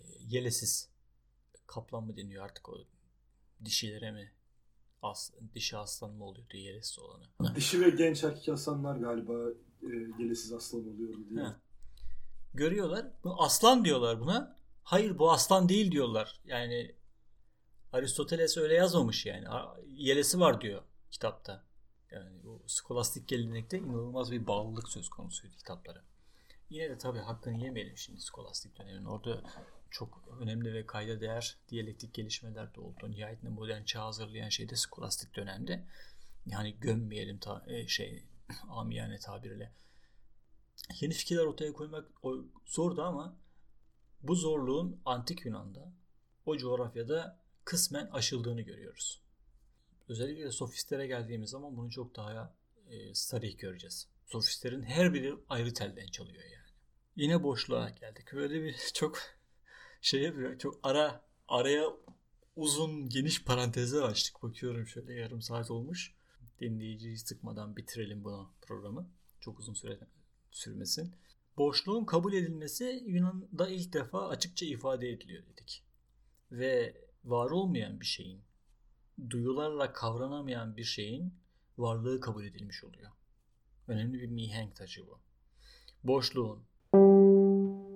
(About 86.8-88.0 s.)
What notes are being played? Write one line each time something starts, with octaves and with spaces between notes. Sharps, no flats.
G3 G4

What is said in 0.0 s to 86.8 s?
yelesiz. Kaplan mı deniyor artık o dişilere mi As, dişi aslan mı oluyordu yelesiz olanı? Dişi ve genç erkek aslanlar galiba e, yelesiz aslan oluyor diye. Görüyorlar. Bu aslan diyorlar buna. Hayır bu aslan değil diyorlar. Yani Aristoteles öyle yazmamış yani. Yelesi var diyor kitapta. Yani bu skolastik gelenekte inanılmaz bir bağlılık söz konusuydu kitaplara. Yine de tabii hakkını yemeyelim şimdi skolastik dönemin. Orada çok önemli ve kayda değer diyalektik gelişmeler de oldu. Nihayetinde modern çağ hazırlayan şey de skolastik dönemde. Yani gömmeyelim ta, e, şey amiyane tabirle. Yeni fikirler ortaya koymak zordu ama bu zorluğun antik Yunan'da o coğrafyada kısmen aşıldığını görüyoruz. Özellikle sofistlere geldiğimiz zaman bunu çok daha e, sarih göreceğiz. Sofistlerin her biri ayrı telden çalıyor yani. Yine boşluğa geldik. Böyle bir çok şey yapıyor. Çok ara araya uzun geniş parantezler açtık. Bakıyorum şöyle yarım saat olmuş. Dinleyiciyi sıkmadan bitirelim bunu programı. Çok uzun süre sürmesin. Boşluğun kabul edilmesi Yunan'da ilk defa açıkça ifade ediliyor dedik. Ve var olmayan bir şeyin, duyularla kavranamayan bir şeyin varlığı kabul edilmiş oluyor. Önemli bir mihenk taşı bu. Boşluğun